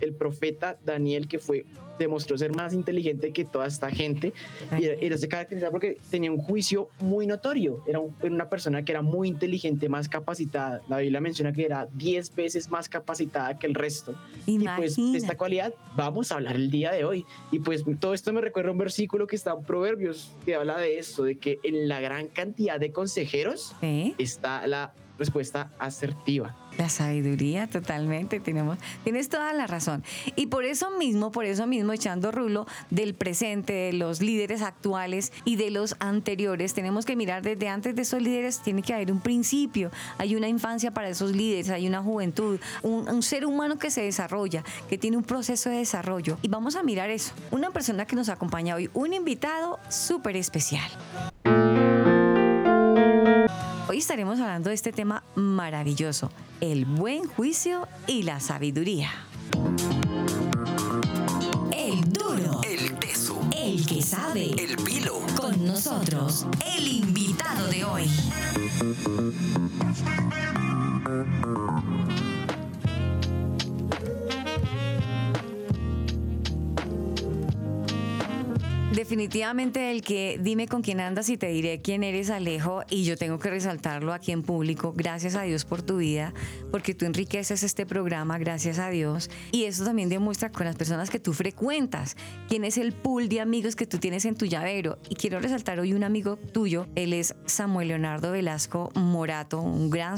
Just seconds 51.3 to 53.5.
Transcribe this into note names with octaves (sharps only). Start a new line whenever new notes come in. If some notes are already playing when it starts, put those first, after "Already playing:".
A#2 A3
A#3 C4
F3 A#3
G4
A3 F4
A#3
A#3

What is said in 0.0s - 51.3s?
el profeta Daniel que fue demostró ser más inteligente que toda esta gente y era, era- se caracterizaba porque tenía un juicio muy notorio, era, un- era una persona que era muy inteligente, más capacitada. La Biblia menciona que era 10 veces más capacitada que el resto. Y pues de esta cualidad vamos a hablar el día de hoy. Y pues todo esto me recuerda a un versículo que está en Proverbios que habla de esto, de que en la gran cantidad de consejeros ¿Eh? está la respuesta asertiva. La sabiduría, totalmente, tenemos, tienes toda la razón. Y por eso mismo, por eso mismo, echando rulo del presente, de los líderes actuales y de los anteriores, tenemos que mirar desde antes de esos líderes, tiene que haber un principio, hay una infancia para esos líderes, hay una juventud, un, ser humano que se desarrolla, que tiene un proceso de desarrollo. Y vamos a mirar eso. Una persona que nos acompaña hoy, un invitado súper especial.